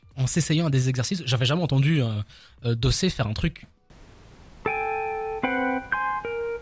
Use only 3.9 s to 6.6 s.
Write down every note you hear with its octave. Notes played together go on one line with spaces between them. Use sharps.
A4 G5 G#5
C4 B4 C5 F#5 G5
G#5 C6 G6
A#4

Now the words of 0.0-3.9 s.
en s'essayant à des exercices. J'avais jamais entendu euh, euh, Dossé faire un truc